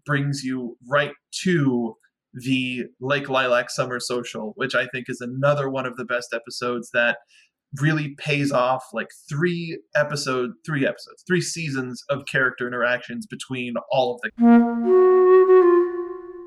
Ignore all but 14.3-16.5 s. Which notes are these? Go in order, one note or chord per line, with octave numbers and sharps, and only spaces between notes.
A#3
F#4
F#4
F4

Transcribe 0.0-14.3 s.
brings you right to the Lake Lilac Summer Social, which I think is another one of the best episodes that really pays off like three episode three episodes three seasons of character interactions between all of the